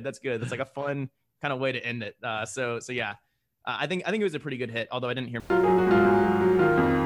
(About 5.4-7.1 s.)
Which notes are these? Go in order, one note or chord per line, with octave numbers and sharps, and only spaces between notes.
F#3 F4
G#4
F#3
F#4
G#2 F4
G#2
F#3
F#3
D#3 F4
F2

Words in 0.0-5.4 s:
That's good. That's like a fun kind of way to end it. Uh, so, so yeah, uh, I think, I think it was a pretty good hit, although I didn't hear